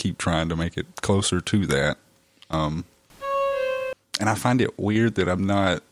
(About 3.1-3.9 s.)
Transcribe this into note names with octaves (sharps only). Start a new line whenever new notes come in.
C#5
C5